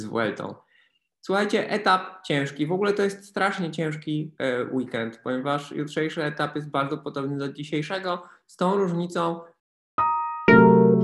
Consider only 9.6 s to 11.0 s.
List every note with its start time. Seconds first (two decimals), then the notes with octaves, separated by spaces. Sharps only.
9.98 A#5 D#6
10.48 C3 F#3 A3 A#4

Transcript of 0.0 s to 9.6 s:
Vueltą. Słuchajcie, etap ciężki. W ogóle to jest strasznie ciężki e, weekend, ponieważ jutrzejszy etap jest bardzo podobny do dzisiejszego, z tą różnicą,